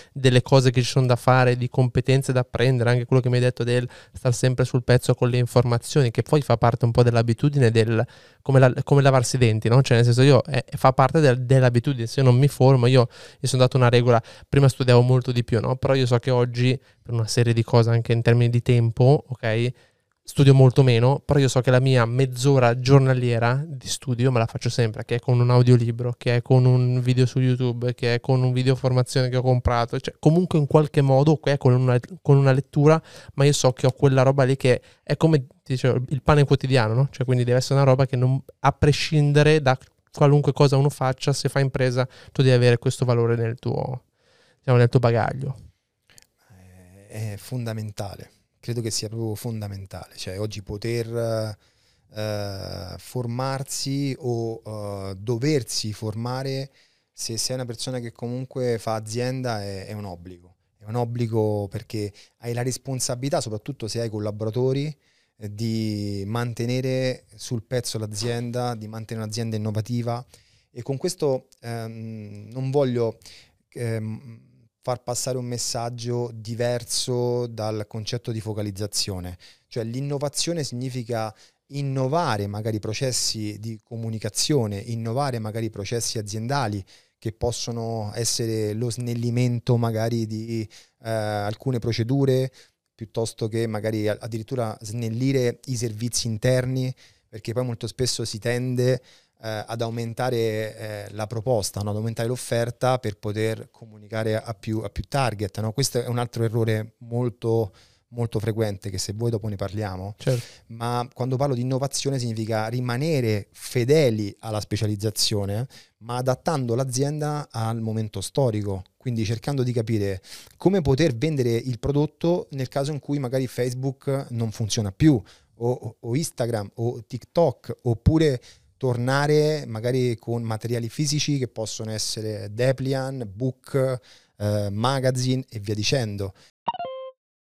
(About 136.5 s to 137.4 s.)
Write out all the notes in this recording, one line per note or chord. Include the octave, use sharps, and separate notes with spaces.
A#5
F#5
F5
C5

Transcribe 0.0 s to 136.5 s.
delle cose che ci sono da fare, di competenze da apprendere, anche quello che mi hai detto del star sempre sul pezzo con le informazioni, che poi fa parte un po' dell'abitudine del come, la, come lavarsi i denti, no? Cioè nel senso io eh, fa parte del, dell'abitudine, se io non mi formo, io mi sono dato una regola, prima studiavo molto di più, no? Però io so che oggi per una serie di cose anche in termini di tempo, ok? Studio molto meno, però io so che la mia mezz'ora giornaliera di studio me la faccio sempre, che è con un audiolibro, che è con un video su YouTube, che è con un video formazione che ho comprato, cioè comunque in qualche modo che è con una, con una lettura, ma io so che ho quella roba lì che è come dicevo, il pane quotidiano, no? Cioè quindi deve essere una roba che non, a prescindere da qualunque cosa uno faccia, se fa impresa, tu devi avere questo valore nel tuo, diciamo, nel tuo bagaglio. È fondamentale credo che sia proprio fondamentale, cioè oggi poter eh, formarsi o eh, doversi formare se sei una persona che comunque fa azienda è, è, un obbligo, è un obbligo perché hai la responsabilità, soprattutto se hai collaboratori, eh, di mantenere sul pezzo l'azienda, di mantenere un'azienda innovativa. E con questo ehm, non voglio... Ehm, far passare un messaggio diverso dal concetto di focalizzazione. Cioè l'innovazione significa innovare magari processi di comunicazione, innovare magari processi aziendali che possono essere lo snellimento magari di eh, alcune procedure, piuttosto che magari addirittura snellire i servizi interni, perché poi molto spesso si tende eh, ad aumentare eh, la proposta, no? ad aumentare l'offerta per poter comunicare a più, a più target. No? Questo è un altro errore molto, molto frequente, che se vuoi dopo ne parliamo, Certo. ma quando parlo di innovazione significa rimanere fedeli alla specializzazione, ma adattando l'azienda al momento storico, quindi cercando di capire come poter vendere il prodotto nel caso in cui magari Facebook non funziona più, o, o Instagram, o TikTok, oppure tornare magari con materiali fisici che possono essere Deplian, book, eh, magazine e via dicendo.